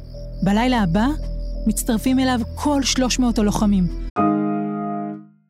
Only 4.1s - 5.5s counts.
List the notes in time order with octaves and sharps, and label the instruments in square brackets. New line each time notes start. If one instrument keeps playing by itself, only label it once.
[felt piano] D#3 G#3 F5 D#6